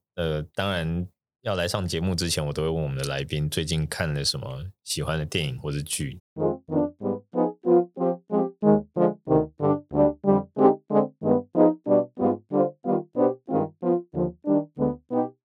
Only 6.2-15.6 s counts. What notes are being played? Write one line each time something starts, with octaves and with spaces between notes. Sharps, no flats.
F2 D#3 G#3 C4 F4
F2 D#3 B3 D4 F4
G#2 G3 B3
F3 B3 D#4 G#4
F3 B3 F4
F3 C4 G4
F3 G#3 C4 G4
D#2 D#3 G#3
D3 F3 G#3
D2 C3 D#3
G2 D3 G3 D4
D2 D3 G3 D4
F2 D3 G3
D3 G#3 C4 D#4 G4
D3 G#3 C4
G2 D#3 G#3 B3
F3 B3 D#4 G#4
B2 G3 D4
G#2 G3 B3 F4
D3 G3 D4 F4 C5
D#3 G3 B3 F4
B2 B3 D4 G4 C5
G2 D#3 G#3 C4 F4
F3 B3 F4
D#2 D3 F3
D#3 G3 D4
D2 D3 G#3 B3
B2 B3 D#4 G4